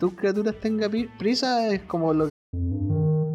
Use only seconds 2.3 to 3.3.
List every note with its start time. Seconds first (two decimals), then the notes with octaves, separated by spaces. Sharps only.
2.53 F2
2.71 G2
2.90 D#3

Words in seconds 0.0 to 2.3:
tus criaturas tengan prisa es como lo